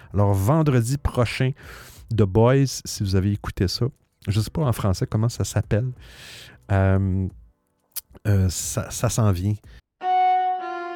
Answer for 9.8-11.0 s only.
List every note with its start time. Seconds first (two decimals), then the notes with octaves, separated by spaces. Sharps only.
10.01 F#4
10.59 F4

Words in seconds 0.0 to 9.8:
Alors, vendredi prochain, The Boys, si vous avez écouté ça. Je ne sais pas en français comment ça s'appelle. Euh, euh, ça s'en vient.